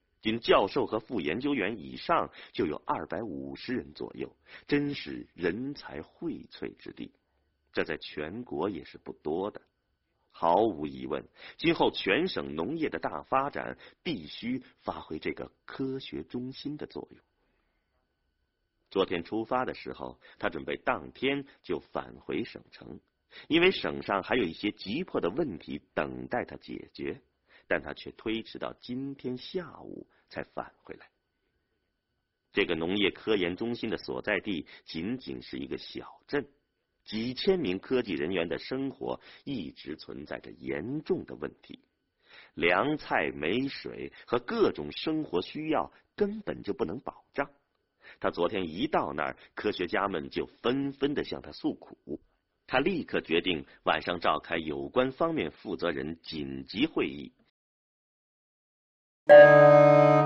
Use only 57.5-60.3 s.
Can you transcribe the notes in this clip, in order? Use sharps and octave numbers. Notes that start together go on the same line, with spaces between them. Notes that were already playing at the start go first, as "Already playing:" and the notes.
D3 D#4 D5 F#5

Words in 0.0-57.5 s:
仅教授和副研究员以上就有二百五十人左右，真是人才荟萃之地。这在全国也是不多的。毫无疑问，今后全省农业的大发展必须发挥这个科学中心的作用。昨天出发的时候，他准备当天就返回省城，因为省上还有一些急迫的问题等待他解决。但他却推迟到今天下午才返回来。这个农业科研中心的所在地仅仅是一个小镇，几千名科技人员的生活一直存在着严重的问题，粮菜、没水和各种生活需要根本就不能保障。他昨天一到那儿，科学家们就纷纷的向他诉苦。他立刻决定晚上召开有关方面负责人紧急会议，